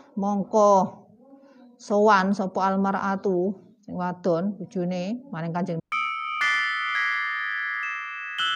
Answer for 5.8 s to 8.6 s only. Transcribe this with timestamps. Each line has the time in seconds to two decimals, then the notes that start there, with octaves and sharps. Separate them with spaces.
5.92 D#6 E6 C#7 D7
6.41 D6 F#6 A6 B6 C7 G7
6.95 G#6 A#6 B6
7.83 E7
8.38 E6 F#6 E7 F#7 G7